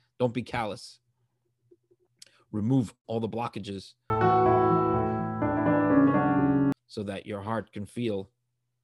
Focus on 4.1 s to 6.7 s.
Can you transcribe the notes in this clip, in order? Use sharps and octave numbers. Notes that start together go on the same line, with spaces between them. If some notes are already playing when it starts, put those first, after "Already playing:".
Already playing: A2 A4
E3 F#4
A2 E4
E3
A2
E3
A2 D4
E4
E3 D4
C#3 C#4
C#4
F#3 D4
C#3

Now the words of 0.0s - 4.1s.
Don't be callous. Remove all the blockages